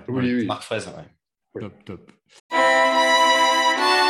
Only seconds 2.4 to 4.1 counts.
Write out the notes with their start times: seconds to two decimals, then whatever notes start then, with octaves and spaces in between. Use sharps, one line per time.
2.52 C4 E4 B5
2.94 C4 E4 B5
3.79 D4 F#4 A5